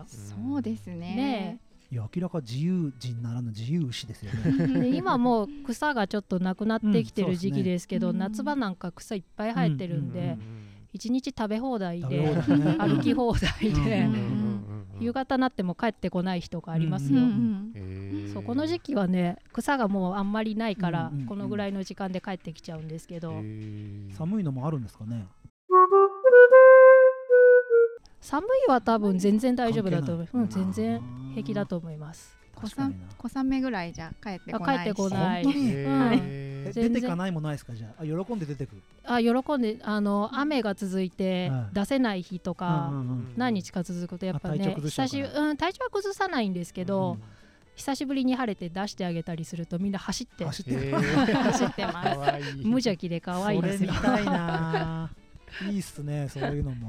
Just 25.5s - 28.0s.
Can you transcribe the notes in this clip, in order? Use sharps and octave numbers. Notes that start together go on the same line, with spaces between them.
F#4
G4
C5
B4
C5
B4
A#4